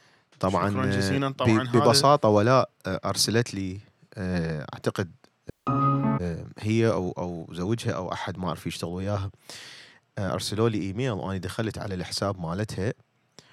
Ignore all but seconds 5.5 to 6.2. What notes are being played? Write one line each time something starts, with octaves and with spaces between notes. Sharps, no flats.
C#3 D#6
A3